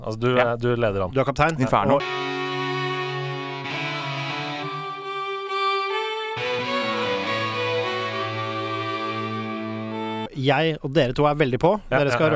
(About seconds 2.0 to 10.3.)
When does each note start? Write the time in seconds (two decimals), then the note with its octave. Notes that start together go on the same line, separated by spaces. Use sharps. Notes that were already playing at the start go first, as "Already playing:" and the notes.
Already playing: C#3 F#4
3.64 C#3
3.70 D3 E4
4.00 C#3
4.15 E4
4.29 D3
4.59 G4
5.03 G4
5.49 G4
5.92 A4
6.37 B2 B4
6.59 B2
6.66 C#5
6.81 A2
6.96 B4
7.03 G2
7.26 A2 C#5
7.55 B4
7.85 F#4
8.14 G4
9.93 A4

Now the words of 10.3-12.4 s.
og jeg og dere to er veldig på. Ja, Dere skal ja.